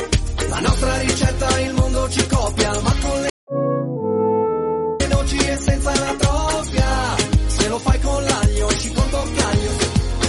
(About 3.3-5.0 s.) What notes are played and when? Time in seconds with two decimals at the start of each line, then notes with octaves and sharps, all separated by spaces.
3.50 C#3 E3 B3 C#5
3.98 G#2 E3 B3 A4
4.45 E2 D#3 G#3 B3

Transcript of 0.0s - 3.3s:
La nostra ricetta il mondo ci copia,